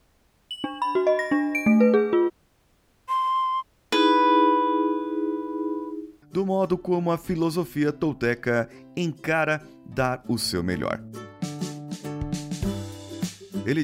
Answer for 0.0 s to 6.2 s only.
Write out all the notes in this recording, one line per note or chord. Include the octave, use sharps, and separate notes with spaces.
F#7
D4
B5
F#4
D#5
A#6
D4
D7
A3
B4
G#4
F4
C6
D#4 E4 G#4 B4